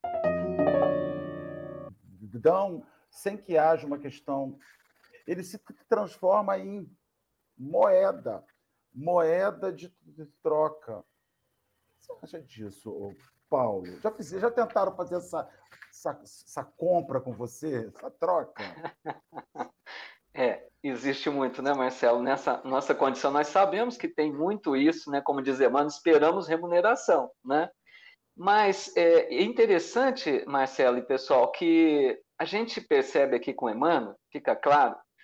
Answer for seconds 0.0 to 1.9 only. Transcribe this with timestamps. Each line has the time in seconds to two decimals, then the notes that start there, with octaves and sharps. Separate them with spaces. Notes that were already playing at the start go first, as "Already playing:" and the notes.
0.04 F5
0.14 E5
0.24 F2 D#5
0.42 F#3
0.59 D3 D#5
0.67 D5
0.74 C#5
0.82 D5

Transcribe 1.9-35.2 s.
sem que haja uma questão, ele se transforma em moeda, moeda de troca. O que você acha disso, Paulo? Já, fiz, já tentaram fazer essa, essa, essa compra com você, essa troca? É, existe muito, né, Marcelo? Nessa nossa condição, nós sabemos que tem muito isso, né? Como diz Emmanuel, esperamos remuneração, né? Mas é interessante, Marcelo e pessoal, que a gente percebe aqui com Emmanuel, fica claro,